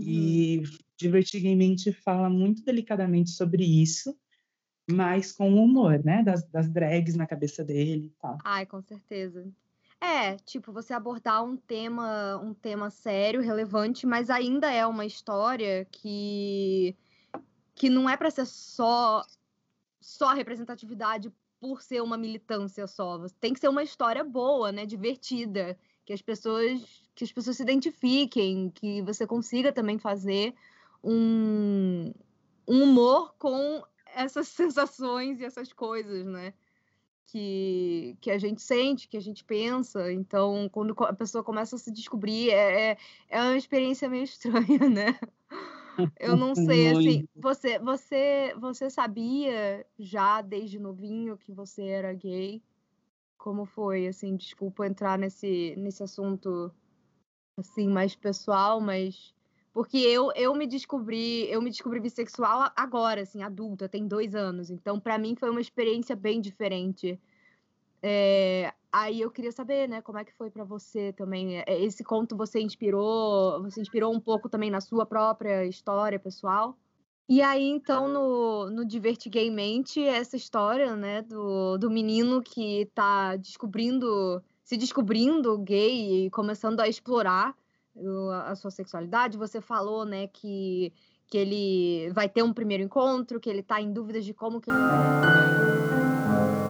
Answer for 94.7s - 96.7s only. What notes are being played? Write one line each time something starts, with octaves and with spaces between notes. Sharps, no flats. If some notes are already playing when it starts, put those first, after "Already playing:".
Already playing: F3 A3 C4 D#6 F6
D3
E3 F#6
A3
C4
G#2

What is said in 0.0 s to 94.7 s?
E Divertidamente fala muito delicadamente sobre isso, mas com humor, né? Das, das drags na cabeça dele e tal. Ai, com certeza. É, tipo, você abordar um tema, um tema sério, relevante, mas ainda é uma história que que não é para ser só só representatividade por ser uma militância só. Tem que ser uma história boa, né, divertida, que as pessoas que as pessoas se identifiquem, que você consiga também fazer um, um humor com essas sensações e essas coisas, né? Que, que a gente sente, que a gente pensa. Então, quando a pessoa começa a se descobrir, é, é, é uma experiência meio estranha, né? Eu não sei, assim, você, você, você sabia já desde novinho que você era gay? Como foi, assim, desculpa entrar nesse, nesse assunto, assim, mais pessoal, mas... Porque eu, eu me descobri, eu me descobri bissexual agora, assim, adulta, tem dois anos. Então, para mim foi uma experiência bem diferente. É, Aí eu queria saber, né, como é que foi para você também? É, esse conto você inspirou, você inspirou um pouco também na sua própria história pessoal? E aí, então, no, no Divertigamente, essa história, né, do, do menino que tá descobrindo, se descobrindo gay e começando a explorar a sua sexualidade. Você falou, né, que, que ele vai ter um primeiro encontro, que ele tá em dúvidas de como que